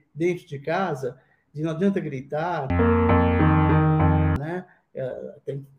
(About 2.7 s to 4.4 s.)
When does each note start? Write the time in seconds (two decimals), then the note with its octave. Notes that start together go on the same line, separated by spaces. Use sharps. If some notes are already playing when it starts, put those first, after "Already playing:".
Already playing: F2
2.79 A#3
3.09 F2
3.39 D#3
3.69 D#3
4.00 F2